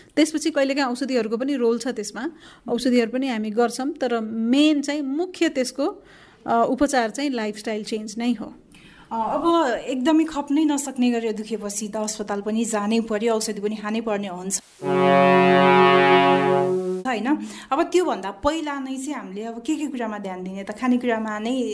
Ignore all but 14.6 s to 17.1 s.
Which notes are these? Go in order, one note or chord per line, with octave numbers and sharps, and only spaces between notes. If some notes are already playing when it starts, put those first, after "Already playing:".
C#3 F#3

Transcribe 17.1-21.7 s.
होइन? अब त्योभन्दा पहिला नै चाहिँ हामीले अब के के कुरामा ध्यान दिने त खानेकुरामा नै